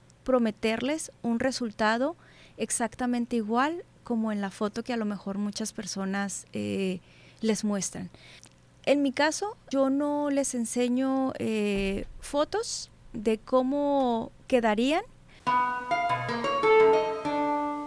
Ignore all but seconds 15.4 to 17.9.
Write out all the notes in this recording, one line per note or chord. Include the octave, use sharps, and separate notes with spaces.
B3
F5
B2
A#3
C#5
A4
F#2
D#5
D4